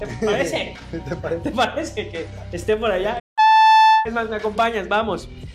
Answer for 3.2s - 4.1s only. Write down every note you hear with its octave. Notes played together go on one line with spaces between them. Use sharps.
A5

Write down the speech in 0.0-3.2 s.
¿Te parece? ¿Te parece? ¿Te parece que esté por allá?